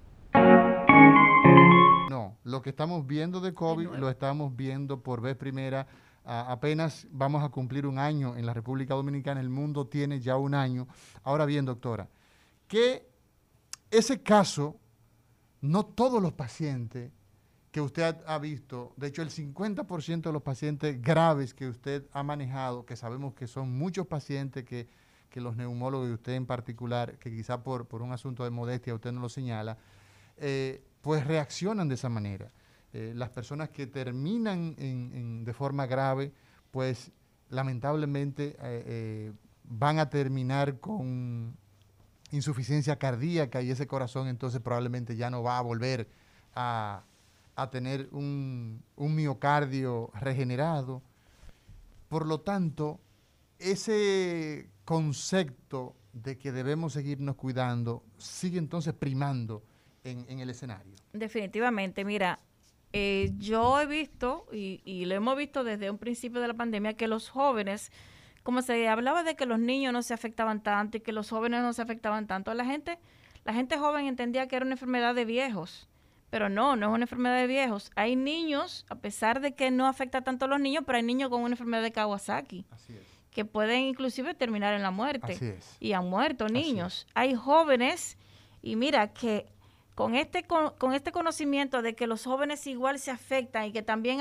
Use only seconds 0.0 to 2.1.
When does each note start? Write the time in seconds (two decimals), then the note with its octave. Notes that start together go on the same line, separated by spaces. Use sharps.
0.35 F#3 A#3 C#4
0.89 D#3 G#3 C#4 C#6
1.16 C6
1.44 C#3 F3
1.57 C6
1.71 C#6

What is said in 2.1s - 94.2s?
No, lo que estamos viendo de COVID lo estamos viendo por vez primera. A- apenas vamos a cumplir un año en la República Dominicana, el mundo tiene ya un año. Ahora bien, doctora, que ese caso no todos los pacientes que usted ha, visto, de hecho el 50% de los pacientes graves que usted ha manejado, que sabemos que son muchos pacientes que, los neumólogos y usted en particular, que quizá por, por un asunto de modestia usted no lo señala, eh, pues reaccionan de esa manera. Eh, las personas que terminan de forma grave, pues lamentablemente eh, van a terminar con insuficiencia cardíaca y ese corazón entonces probablemente ya no va a volver a, tener un, miocardio regenerado. Por lo tanto, ese concepto de que debemos seguirnos cuidando sigue entonces primando en, el escenario. Definitivamente, mira, eh, yo he visto, y, y, lo hemos visto desde un principio de la pandemia, que los jóvenes como se hablaba de que los niños no se afectaban tanto y que los jóvenes no se afectaban tanto, la gente, la gente joven entendía que era una enfermedad de viejos. Pero no, no es una enfermedad de viejos. Hay niños, a pesar de que no afecta tanto a los niños, pero hay niños con una enfermedad de Kawasaki. Que pueden inclusive terminar en la muerte. Y han muerto niños. Hay jóvenes, y mira que con este, con, este conocimiento de que los jóvenes igual se afectan y que también